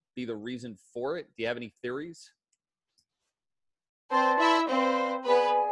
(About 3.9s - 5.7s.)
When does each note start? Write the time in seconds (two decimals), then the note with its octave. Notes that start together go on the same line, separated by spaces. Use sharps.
4.10 C4 B4 C5 D5 A5 C6
4.38 E4 E5
4.68 C4 B4 C5 D5 F5 B5
5.25 B3 G#4 B4 D5 G#5